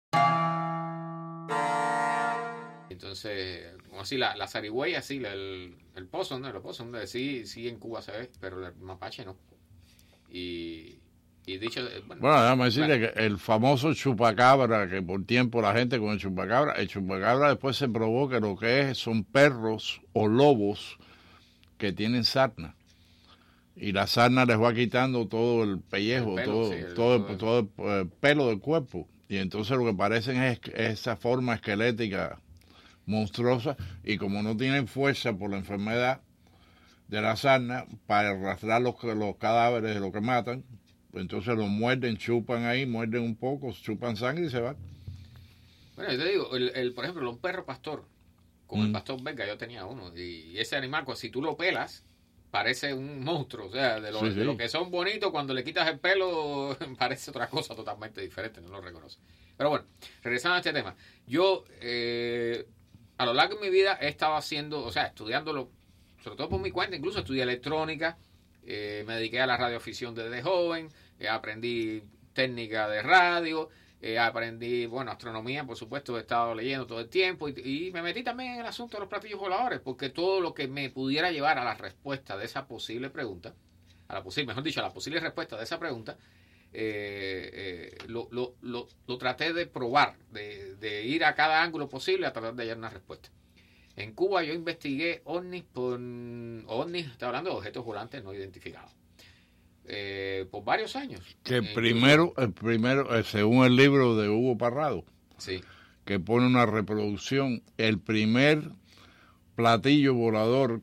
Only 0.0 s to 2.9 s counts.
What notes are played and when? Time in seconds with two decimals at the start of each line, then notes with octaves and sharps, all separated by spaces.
0.13 E3 F5
1.49 D3 A#3